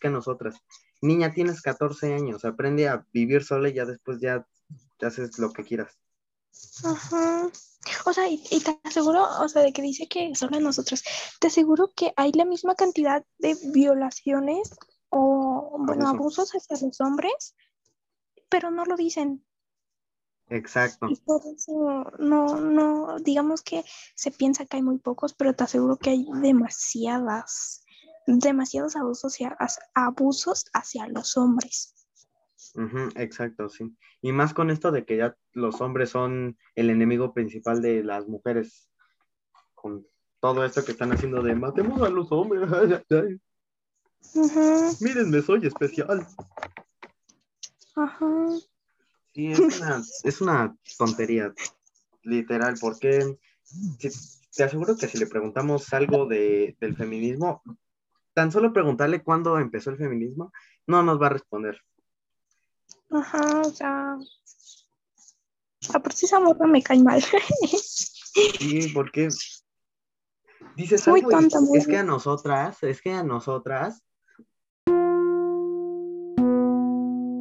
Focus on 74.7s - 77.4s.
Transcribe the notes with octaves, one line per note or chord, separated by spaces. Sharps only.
F4
B3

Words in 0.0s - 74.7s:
que a nosotras. Niña, tienes 14 años, aprende a vivir sola y ya después ya, ya haces lo que quieras. Ajá. O sea, y, te aseguro, o sea, de que dice que solo a nosotros, te aseguro que hay la misma cantidad de violaciones o, bueno, abusos hacia los hombres, pero no lo dicen. Exacto. Y por eso no, no, digamos que se piensa que hay muy pocos, pero te aseguro que hay demasiadas, demasiados abusos hacia, abusos hacia los hombres exacto, sí. Y más con esto de que ya los hombres son el enemigo principal de las mujeres, con todo esto que están haciendo de matemos a los hombres. Mírenme, soy especial. Ajá. Sí, es una, es una tontería, literal, porque te aseguro que si le preguntamos algo de, del feminismo, tan solo preguntarle cuándo empezó el feminismo, no nos va a responder. Ajá, o sea. A por si esa morra me cae mal. sí, porque dices muy tonta, es que a nosotras, es que a nosotras.